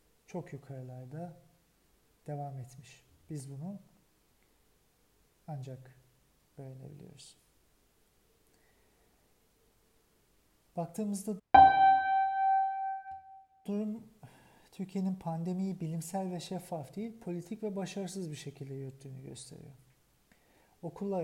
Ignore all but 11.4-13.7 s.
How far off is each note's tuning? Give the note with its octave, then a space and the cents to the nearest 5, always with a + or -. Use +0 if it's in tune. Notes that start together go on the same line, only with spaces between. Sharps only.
G5 -25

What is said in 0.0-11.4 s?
çok yukarılarda devam etmiş. Biz bunu ancak öğrenebiliyoruz. Baktığımızda